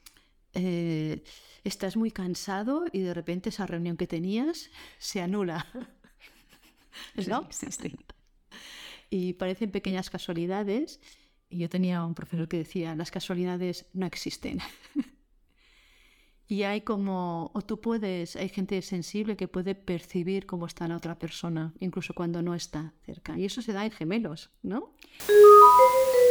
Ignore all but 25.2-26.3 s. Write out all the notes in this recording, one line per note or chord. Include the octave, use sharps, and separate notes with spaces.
G#4
D#6
B5
C5
B4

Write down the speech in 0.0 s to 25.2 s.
eh, estás muy cansado y de repente esa reunión que tenías se anula. ¿No? Sí, sí. Y parecen pequeñas casualidades. Y yo tenía un profesor que decía, las casualidades no existen. y hay como, o tú puedes, hay gente sensible que puede percibir cómo está la otra persona, incluso cuando no está cerca. Y eso se da en gemelos, ¿no?